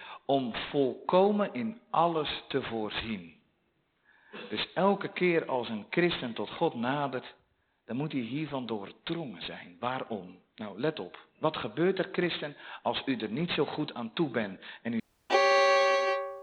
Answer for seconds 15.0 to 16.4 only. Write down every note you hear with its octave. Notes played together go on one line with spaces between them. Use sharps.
G4 C#5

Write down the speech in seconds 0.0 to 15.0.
om volkomen in alles te voorzien. Dus elke keer als een christen tot God nadert, dan moet hij hiervan doordrongen zijn. Waarom? Nou, let op. Wat gebeurt er, christen, als u er niet zo goed aan toe bent en u